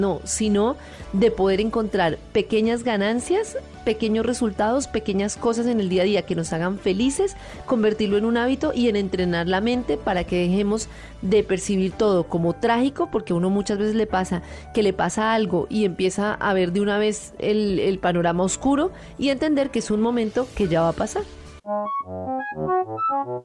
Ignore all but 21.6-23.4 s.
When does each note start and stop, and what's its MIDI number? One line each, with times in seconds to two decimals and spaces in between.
21.67 21.85 56
21.86 22.00 85
22.04 22.25 42
22.26 22.39 60
22.39 22.51 80
22.53 22.65 39
22.67 22.81 66
22.85 22.96 45
22.97 23.10 88
23.11 23.22 61
23.24 23.37 47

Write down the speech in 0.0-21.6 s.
no, sino de poder encontrar pequeñas ganancias, pequeños resultados, pequeñas cosas en el día a día que nos hagan felices, convertirlo en un hábito y en entrenar la mente para que dejemos de percibir todo como trágico, porque uno muchas veces le pasa que le pasa algo y empieza a ver de una vez el, el panorama oscuro y entender que es un momento que ya va a pasar.